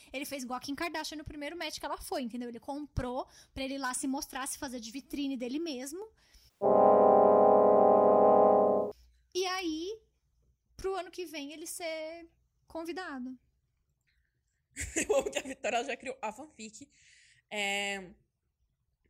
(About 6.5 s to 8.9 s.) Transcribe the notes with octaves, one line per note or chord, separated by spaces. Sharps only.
G2 C3 G3 G#3 B3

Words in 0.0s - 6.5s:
Ele fez igual a Kim Kardashian no primeiro match que ela foi, entendeu? Ele comprou pra ele lá se mostrar, se fazer de vitrine dele mesmo.